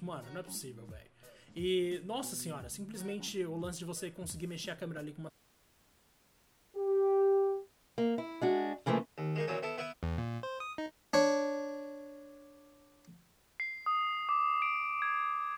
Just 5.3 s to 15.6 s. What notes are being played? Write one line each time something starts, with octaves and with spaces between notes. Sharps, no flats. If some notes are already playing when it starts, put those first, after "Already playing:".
G4
A#3
E4
G#3 D4 F#4
C#3 E3 F3 A3 A#3
D#2
G#3 A#3 D#4
E2 A#2 F#3 C#4
B3 E4 A4
B3 E4 B4 F#5
E2
A#2
C5
D#6
D#4
D4 C#5
C7
D#6
D6
D7
G#6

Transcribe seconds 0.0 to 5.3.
mano, não é possível, velho. E, nossa senhora, simplesmente o lance de você conseguir mexer a câmera ali com uma